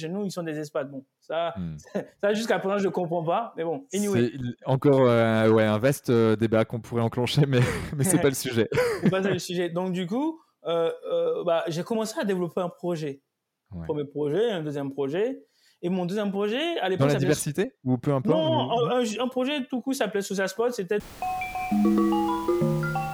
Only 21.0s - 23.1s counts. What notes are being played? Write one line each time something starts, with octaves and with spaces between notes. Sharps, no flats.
F#5
D7
F#5
G#3
E4
E4
G#5
B5
F4
D#3
F6
G5